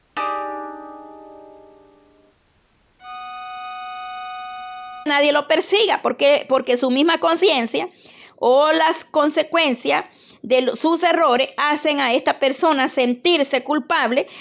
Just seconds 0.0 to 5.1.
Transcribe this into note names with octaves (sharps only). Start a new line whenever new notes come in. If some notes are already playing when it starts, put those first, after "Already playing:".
D4 D#4 G4 G#4
F#5 D#6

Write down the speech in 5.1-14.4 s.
nadie lo persiga, porque, porque su misma conciencia o las consecuencias de sus errores hacen a esta persona sentirse culpable